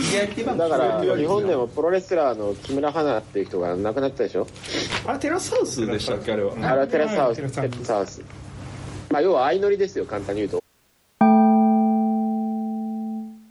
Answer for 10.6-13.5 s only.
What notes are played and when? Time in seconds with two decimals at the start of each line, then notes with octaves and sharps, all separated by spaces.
11.21 A3 G5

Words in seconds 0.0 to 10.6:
け？だから日本でもプロレスラーの木村花っていう人が亡くなったでしょ。あれテラスハウスでしたっけあれは？あれはテラスハウス。テラスハウスまあ要は相乗りですよ簡単に言うと。